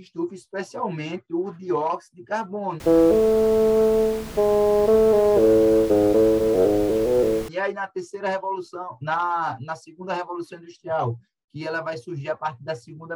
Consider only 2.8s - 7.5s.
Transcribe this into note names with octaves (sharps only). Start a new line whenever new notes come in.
E3
A3
G#3
A3
G#3
A2
G#2
A2
A2
F#2
G#2
A2
B2
A2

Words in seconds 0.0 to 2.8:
estufa, especialmente o dióxido de carbono.